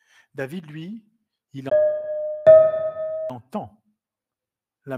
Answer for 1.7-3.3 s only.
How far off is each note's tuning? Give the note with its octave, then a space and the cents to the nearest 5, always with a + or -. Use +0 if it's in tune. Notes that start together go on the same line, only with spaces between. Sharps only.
D#5 -40
D#5 +30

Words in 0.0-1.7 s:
David, lui, il